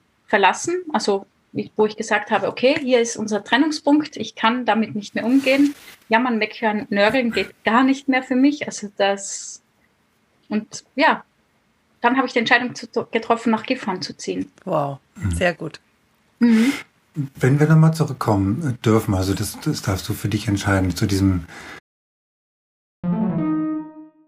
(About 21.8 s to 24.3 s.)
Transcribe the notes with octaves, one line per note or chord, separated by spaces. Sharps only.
F3
A3
F#3
E3
D#4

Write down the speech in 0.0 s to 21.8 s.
verlassen, also wo ich gesagt habe, okay, hier ist unser Trennungspunkt, ich kann damit nicht mehr umgehen. Jammern, meckern, nörgeln geht gar nicht mehr für mich. Also das und ja, dann habe ich die Entscheidung zu, getroffen, nach Gifhorn zu ziehen. Wow, sehr gut. Mhm. Wenn wir nochmal zurückkommen dürfen, also das, das darfst du für dich entscheiden, zu diesem